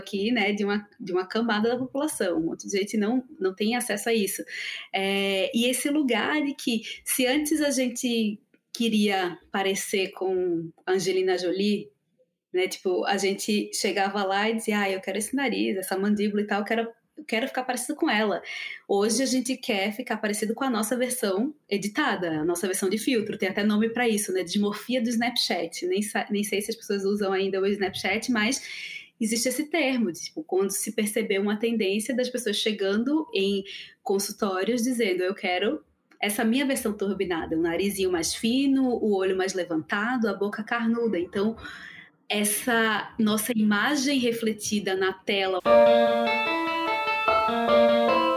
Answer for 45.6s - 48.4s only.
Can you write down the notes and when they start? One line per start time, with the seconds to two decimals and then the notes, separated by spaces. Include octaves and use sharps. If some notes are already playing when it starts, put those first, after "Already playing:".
45.66 A#3 D5 D6
45.86 A#3
46.07 A#3
46.27 A4
46.47 E4
46.67 E4
46.87 A4
47.07 A4
47.28 A4 E5 E6
47.48 A#3
47.68 A#3 D5 D6
47.89 A#3
48.08 E4 C5 C6